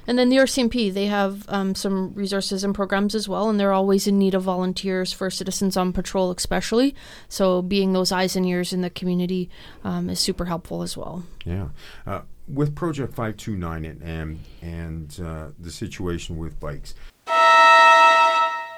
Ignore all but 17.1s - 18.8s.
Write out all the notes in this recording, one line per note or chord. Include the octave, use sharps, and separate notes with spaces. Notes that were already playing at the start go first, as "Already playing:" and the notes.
E5 A#5